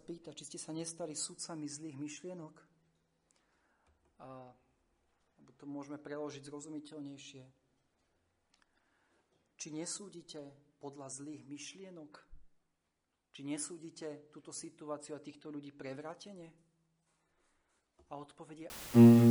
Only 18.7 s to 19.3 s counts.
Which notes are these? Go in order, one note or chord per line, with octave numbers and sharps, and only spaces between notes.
A#2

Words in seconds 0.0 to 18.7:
pýta, či ste sa nestali sudcami zlých myšlienok? A, to môžeme preložiť zrozumiteľnejšie. Či nesúdite podľa zlých myšlienok? Či nesúdite túto situáciu a týchto ľudí prevrátene? A odpovedie